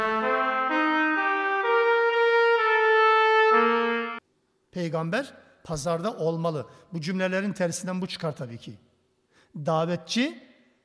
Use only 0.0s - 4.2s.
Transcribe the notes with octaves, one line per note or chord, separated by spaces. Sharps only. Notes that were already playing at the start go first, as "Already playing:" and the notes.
Already playing: A3
C4
D#4
G4
A#4
A#4
A4
A#3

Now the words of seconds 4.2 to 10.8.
Peygamber pazarda olmalı. Bu cümlelerin tersinden bu çıkar tabii ki. Davetçi,